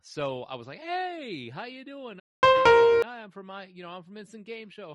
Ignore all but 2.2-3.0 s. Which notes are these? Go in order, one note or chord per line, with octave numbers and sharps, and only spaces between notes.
C5
A#4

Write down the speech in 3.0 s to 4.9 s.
I'm from my, you know, I'm from Instant Game Show.